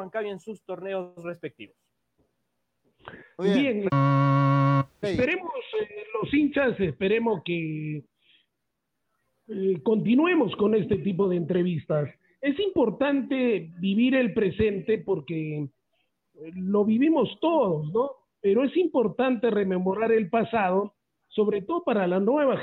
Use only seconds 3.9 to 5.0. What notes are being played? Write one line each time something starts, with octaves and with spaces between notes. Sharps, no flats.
C#3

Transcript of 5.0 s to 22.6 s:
esperemos, eh, los hinchas, esperemos que eh, continuemos con este tipo de entrevistas. Es importante vivir el presente porque eh, lo vivimos todos, ¿no? Pero es importante rememorar el pasado, sobre todo para las nuevas